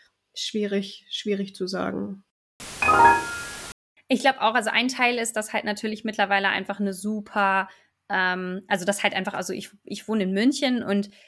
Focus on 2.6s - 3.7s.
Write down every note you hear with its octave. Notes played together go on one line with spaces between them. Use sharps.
D#7
D#6
F6
A#5
G#6